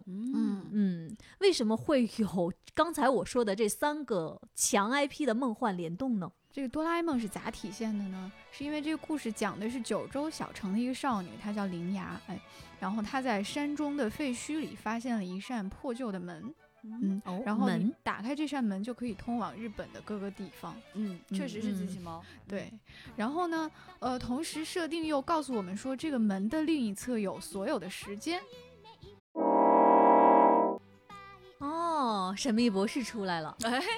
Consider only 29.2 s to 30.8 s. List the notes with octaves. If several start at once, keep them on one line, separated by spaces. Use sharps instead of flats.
G3 A#3 C4 C#4 D#4 E4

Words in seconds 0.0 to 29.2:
嗯嗯，为什么会有刚才我说的这三个强 IP 的梦幻联动呢？这个哆啦 A 梦是咋体现的呢？是因为这个故事讲的是九州小城的一个少女，她叫铃芽，哎，然后她在山中的废墟里发现了一扇破旧的门。嗯，然后你打开这扇门就可以通往日本的各个地方。嗯，确实是机器猫。对，然后呢，呃，同时设定又告诉我们说，这个门的另一侧有所有的时间。